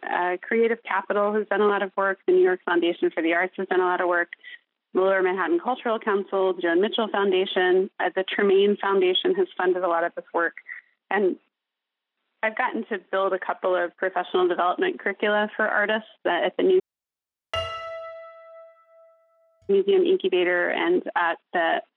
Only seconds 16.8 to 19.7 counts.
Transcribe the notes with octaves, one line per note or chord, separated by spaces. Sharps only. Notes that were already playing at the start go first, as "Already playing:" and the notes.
E5 F7